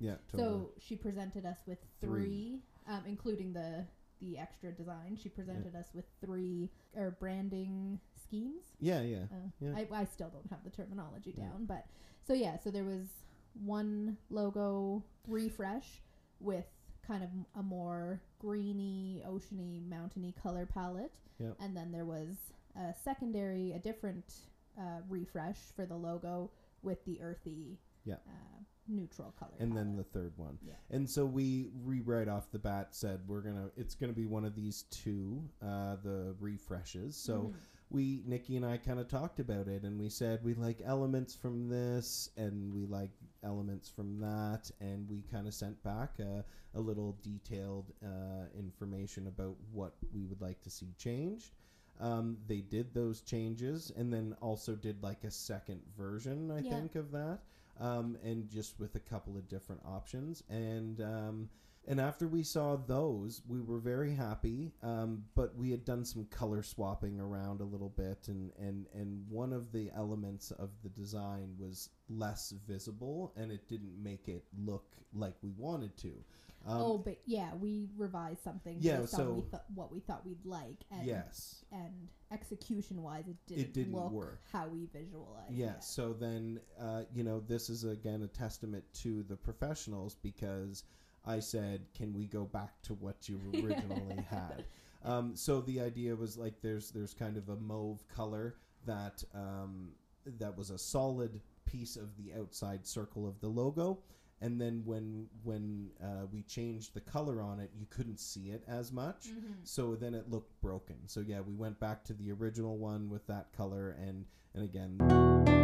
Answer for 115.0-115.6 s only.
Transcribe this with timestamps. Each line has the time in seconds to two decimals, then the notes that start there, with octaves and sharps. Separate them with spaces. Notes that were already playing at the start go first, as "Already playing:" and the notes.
Already playing: E2 B2
115.10 F#4
115.47 D4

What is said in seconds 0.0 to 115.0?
yeah, totally. so she presented us with three, um, including the the extra design. She presented us with three or branding schemes. yeah, yeah, Uh, Yeah. I, I still don't have the terminology Yeah. down, but so yeah, so there was one logo refresh with kind of a more greeny, oceany, mountainy color palette, Yep. and then there was a secondary, a different uh, refresh for the logo with the earthy, Yeah. uh, neutral color. and then the third one. Yeah. And so we re right off the bat said we're gonna it's gonna be one of these two, uh, the refreshes. So Mhm. we Nikki and I kind of talked about it, and we said we like elements from this, and we like elements from that, and we kind of sent back a, a little detailed uh, information about what we would like to see changed. Um, they did those changes, and then also did like a second version, I Yeah. think, of that, um, and just with a couple of different options, and. Um, and after we saw those, we were very happy. Um, but we had done some color swapping around a little bit, and, and, and one of the elements of the design was less visible, and it didn't make it look like we wanted to. Um, oh, but yeah, we revised something Yeah, based so- on we th- what we thought we'd like, and yes. and execution wise, it didn't, didn't look work. how we visualized. Yeah, so then, uh, you know, this is again a testament to the professionals because I said, can we go back to what you originally had? Um, so the idea was like there's there's kind of a mauve color that um, that was a solid piece of the outside circle of the logo. And then when when uh, we changed the color on it, you couldn't see it as much. Mhm. So then it looked broken. So yeah, we went back to the original one with that color, and and again,